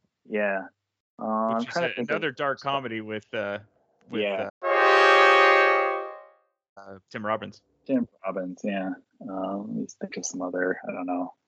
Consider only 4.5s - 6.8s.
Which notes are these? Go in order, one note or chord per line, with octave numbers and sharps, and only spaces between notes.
F4 G4 G#4 C5 C#5 D#5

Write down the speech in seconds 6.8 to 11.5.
uh, Tim Robbins. Tim Robbins. Yeah. Um, let me think of some other. I don't know.